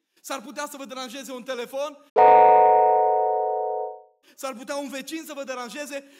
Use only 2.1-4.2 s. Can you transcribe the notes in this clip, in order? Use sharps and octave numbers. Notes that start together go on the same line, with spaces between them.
A4 B4 C5 D#5 F#5 A#5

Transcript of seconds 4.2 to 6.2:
S-ar putea un vecin să vă deranjeze?